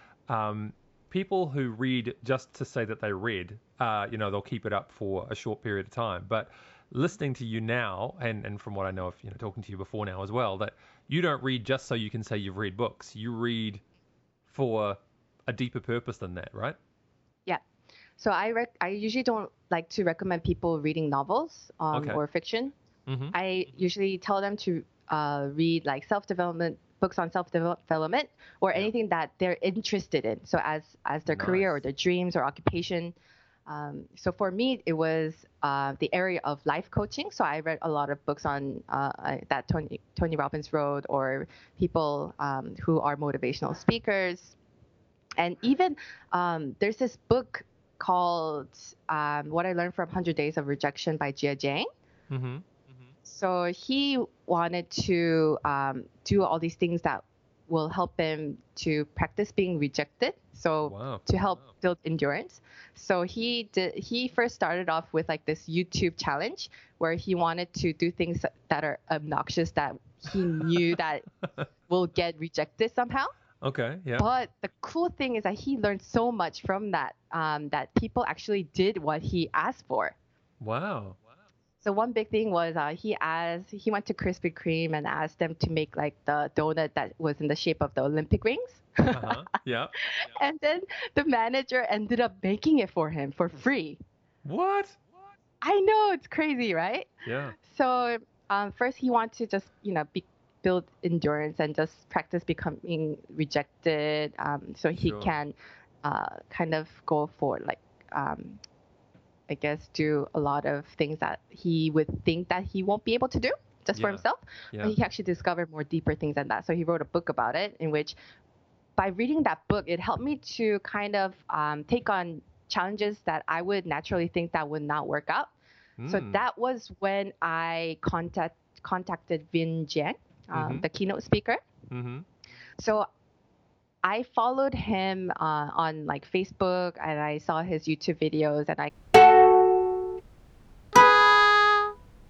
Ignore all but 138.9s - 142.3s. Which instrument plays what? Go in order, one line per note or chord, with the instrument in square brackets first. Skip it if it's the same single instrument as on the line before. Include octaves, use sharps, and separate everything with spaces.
[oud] F#4 A4
[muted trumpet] G#4 [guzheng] B4